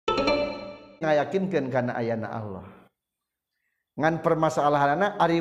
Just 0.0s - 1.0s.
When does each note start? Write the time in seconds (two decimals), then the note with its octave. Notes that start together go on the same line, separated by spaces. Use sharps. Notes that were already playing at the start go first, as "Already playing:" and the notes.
0.08 A4
0.18 C#4
0.27 D4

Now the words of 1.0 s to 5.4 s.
ngayakinkan karena ayana Allah. Permasalahan Ari